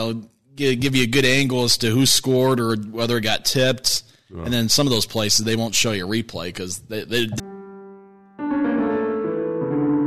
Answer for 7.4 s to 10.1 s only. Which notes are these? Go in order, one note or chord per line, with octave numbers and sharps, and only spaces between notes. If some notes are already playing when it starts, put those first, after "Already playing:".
Already playing: G3
D4
C#4
A#3
A3
E3
C#3
D3